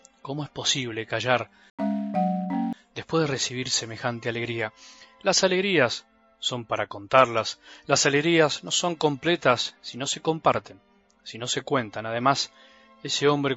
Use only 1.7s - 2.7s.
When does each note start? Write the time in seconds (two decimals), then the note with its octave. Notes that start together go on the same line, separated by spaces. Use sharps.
1.79 G#3 C#4 E5
2.14 F#3 F#5
2.50 A#3 C#4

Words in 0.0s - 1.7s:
¿Cómo es posible callar